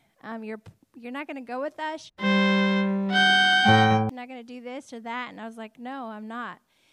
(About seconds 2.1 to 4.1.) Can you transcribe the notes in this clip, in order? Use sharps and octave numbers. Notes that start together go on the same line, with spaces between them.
G3 C5
F#5 G6
A2 G5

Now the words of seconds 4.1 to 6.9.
You're not going to do this or that? And I was like, No, I'm not.